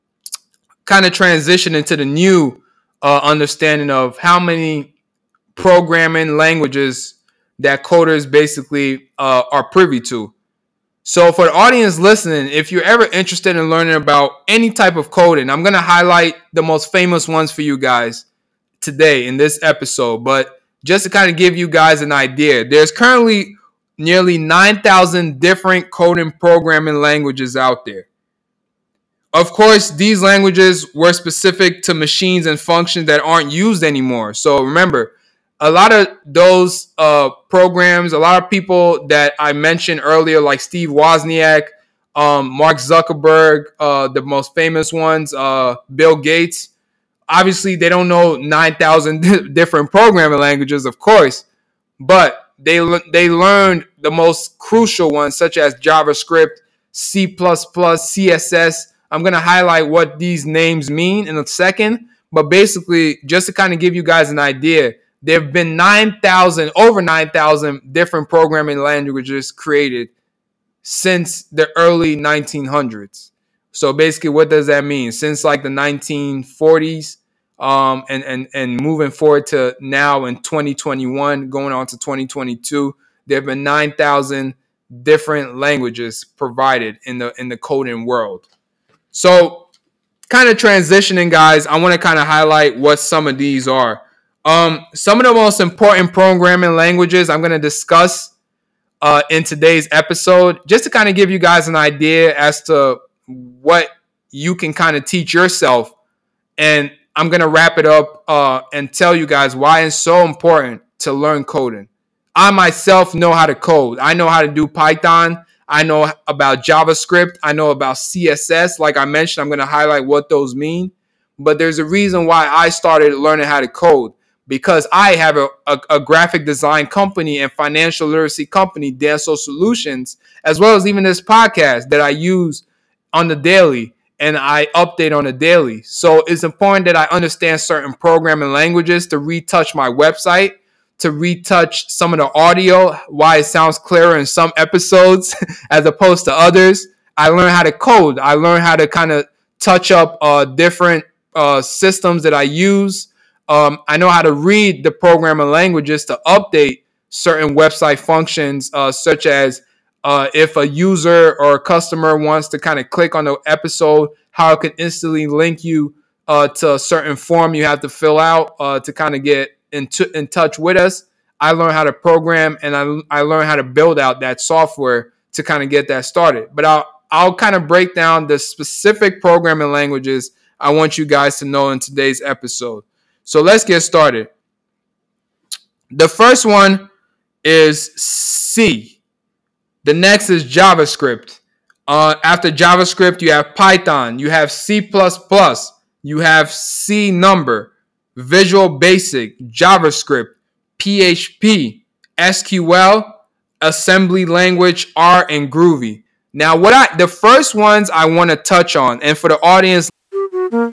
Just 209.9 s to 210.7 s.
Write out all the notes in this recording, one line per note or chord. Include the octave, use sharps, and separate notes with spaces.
G4
F#4
A#3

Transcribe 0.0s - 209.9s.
kind of transition into the new uh, understanding of how many programming languages that coders basically uh, are privy to. So for the audience listening, if you're ever interested in learning about any type of coding, I'm going to highlight the most famous ones for you guys today in this episode, but just to kind of give you guys an idea, there's currently nearly 9,000 different coding programming languages out there. Of course, these languages were specific to machines and functions that aren't used anymore. So remember, a lot of those uh, programs, a lot of people that I mentioned earlier, like Steve Wozniak, um, Mark Zuckerberg, uh, the most famous ones, uh, Bill Gates, obviously they don't know 9,000 different programming languages, of course, but they they learned the most crucial ones such as JavaScript, C++, CSS. I'm going to highlight what these names mean in a second, but basically just to kind of give you guys an idea, there've been 9,000 over 9,000 different programming languages created since the early 1900s. So basically, what does that mean? Since like the 1940s, um, and and and moving forward to now in 2021, going on to 2022, there have been 9,000 different languages provided in the in the coding world. So, kind of transitioning, guys, I want to kind of highlight what some of these are. Um, some of the most important programming languages I'm going to discuss uh, in today's episode, just to kind of give you guys an idea as to what you can kind of teach yourself and I'm gonna wrap it up uh, and tell you guys why it's so important to learn coding. I myself know how to code. I know how to do Python. I know about JavaScript. I know about CSS. Like I mentioned, I'm gonna highlight what those mean. but there's a reason why I started learning how to code because I have a, a, a graphic design company and financial literacy company, Danso Solutions, as well as even this podcast that I use on the daily and I update on a daily. So it's important that I understand certain programming languages to retouch my website, to retouch some of the audio, why it sounds clearer in some episodes as opposed to others. I learned how to code. I learned how to kind of touch up uh, different uh, systems that I use. Um, I know how to read the programming languages to update certain website functions, uh, such as uh, if a user or a customer wants to kind of click on the episode, how it can instantly link you uh, to a certain form you have to fill out uh, to kind of get in, t- in touch with us. I learned how to program and I, I learned how to build out that software to kind of get that started. But I'll I'll kind of break down the specific programming languages I want you guys to know in today's episode. So let's get started. The first one is C. The next is JavaScript. Uh, after JavaScript, you have Python, you have C, you have C number, Visual Basic, JavaScript, PHP, SQL, assembly language, R, and Groovy. Now, what I the first ones I want to touch on, and for the audience